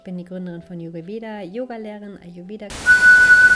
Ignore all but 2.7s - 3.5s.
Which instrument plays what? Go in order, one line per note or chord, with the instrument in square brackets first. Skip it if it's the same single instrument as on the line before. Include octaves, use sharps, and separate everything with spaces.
[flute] F#6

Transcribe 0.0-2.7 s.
bin die Gründerin von Yoga Veda, Yogalehrerin, Ayurveda